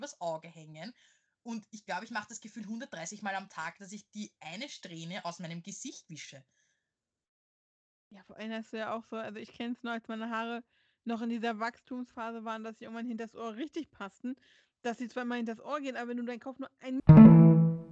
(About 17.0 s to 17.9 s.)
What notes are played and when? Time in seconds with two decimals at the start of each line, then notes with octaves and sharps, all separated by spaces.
17.09 D#3
17.17 A3
17.25 E3